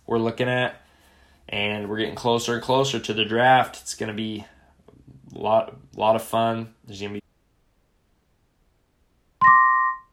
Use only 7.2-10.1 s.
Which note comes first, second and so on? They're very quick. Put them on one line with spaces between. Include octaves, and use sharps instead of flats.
C6 A#6 D6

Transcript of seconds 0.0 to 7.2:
we're looking at, and we're getting closer and closer to the draft. It's going to be a lot lot of fun. There's going to